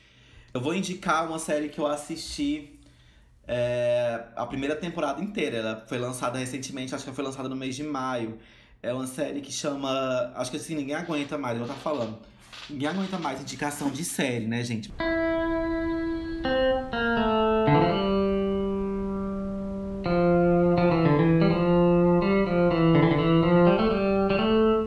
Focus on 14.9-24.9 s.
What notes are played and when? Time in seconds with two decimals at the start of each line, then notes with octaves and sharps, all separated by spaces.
15.00 E4
16.45 C4
16.93 A#3
17.17 A3
17.67 D3
17.75 E3
17.82 F3
17.89 G3
20.06 F3
20.78 F3
20.91 E3
21.05 D3
21.19 E3
21.41 G3
21.50 F3
22.22 G3
22.47 F3
22.71 E3
22.95 D3
23.03 E3
23.11 D3
23.19 E3
23.43 F3
23.67 G3
23.79 A3
23.91 G3
24.30 G3
24.39 A3